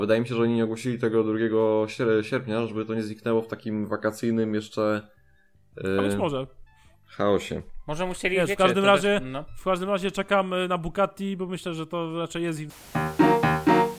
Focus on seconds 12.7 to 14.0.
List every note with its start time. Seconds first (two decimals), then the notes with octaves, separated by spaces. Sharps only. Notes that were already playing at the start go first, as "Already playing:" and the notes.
12.95 D#2
13.19 D#3 F#3 A#3
13.43 D#2
13.67 D#3 F#3 A#3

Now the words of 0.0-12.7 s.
Wydaje mi się, że oni nie ogłosili tego 2 sier- sierpnia, żeby to nie zniknęło w takim wakacyjnym jeszcze... A być może. chaosie. Może musieli, Wiesz, w każdym razie- też- no. W każdym razie czekam y, na Bugatti, bo myślę, że to raczej jest ich w